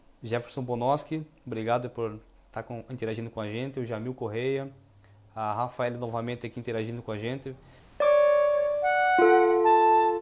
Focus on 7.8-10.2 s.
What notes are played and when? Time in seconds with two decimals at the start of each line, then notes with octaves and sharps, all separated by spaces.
8.00 C#5 D5 D6
8.82 F#5
9.19 F4 A4
9.64 A5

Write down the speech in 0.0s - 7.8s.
Jefferson Bonoski, obrigado por estar tá com, interagindo com a gente. O Jamil Correia, a Rafaela novamente aqui interagindo com a gente.